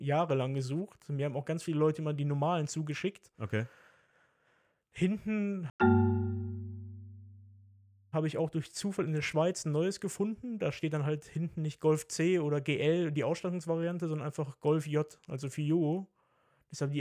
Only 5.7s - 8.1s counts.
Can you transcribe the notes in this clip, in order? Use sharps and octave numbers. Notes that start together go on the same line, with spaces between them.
G2 G#3 A#3 F#4 F6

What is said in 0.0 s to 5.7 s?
jahrelang gesucht. Mir haben auch ganz viele Leute immer die normalen zugeschickt. Okay. Hinten